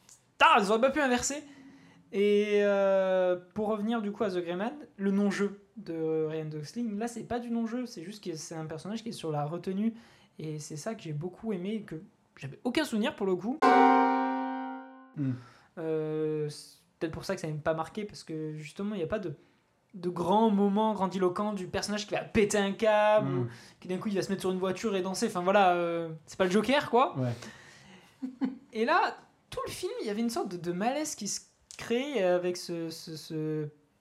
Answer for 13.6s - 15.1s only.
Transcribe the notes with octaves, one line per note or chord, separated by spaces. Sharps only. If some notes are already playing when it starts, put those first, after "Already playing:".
C4 G4 A#4 C5 F#5